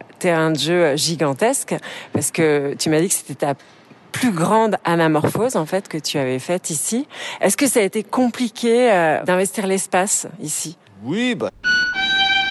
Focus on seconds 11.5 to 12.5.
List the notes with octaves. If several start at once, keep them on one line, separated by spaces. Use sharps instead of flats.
F#6
G5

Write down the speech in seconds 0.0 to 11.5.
terrain de jeu gigantesque parce que tu m'as dit que c'était ta plus grande anamorphose en fait que tu avais faite ici. Est-ce que ça a été compliqué euh, d'investir l'espace ici? Oui, bah